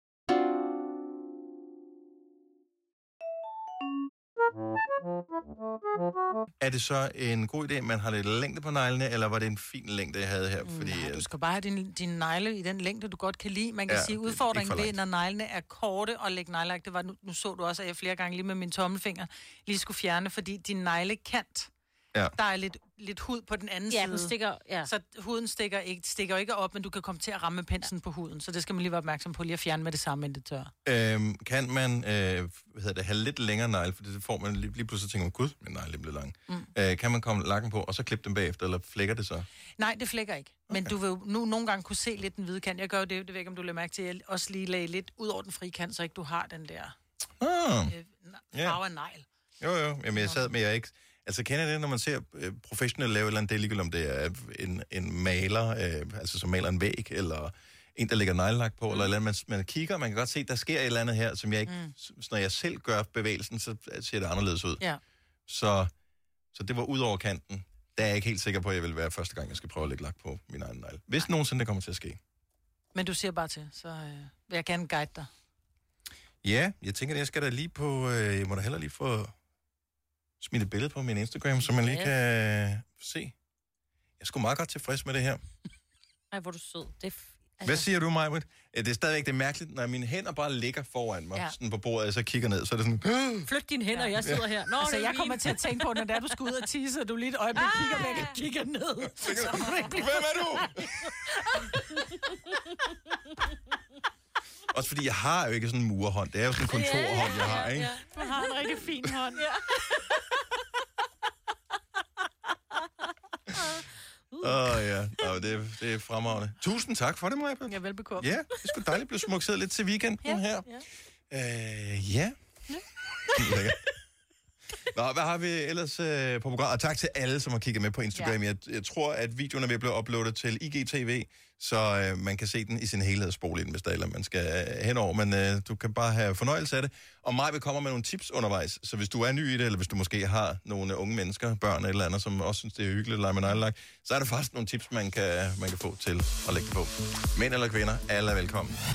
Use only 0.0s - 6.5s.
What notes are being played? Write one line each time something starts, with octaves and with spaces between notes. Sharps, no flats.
C4 D4 F4 F#4
E5
A5
F#5
C#4
A#4
A2
A5
C#5
F3
E4
D2
A3
G#4
F3
F#4
A3